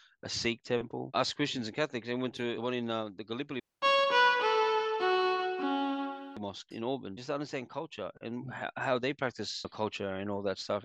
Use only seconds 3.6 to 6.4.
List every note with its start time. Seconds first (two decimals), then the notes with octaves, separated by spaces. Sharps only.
3.83 C#5
4.12 B4
4.42 A4
5.01 F#4
5.60 C#4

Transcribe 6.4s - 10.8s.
Mosque in Auburn, just to understand culture and Mm. how, how they practice culture and all that stuff.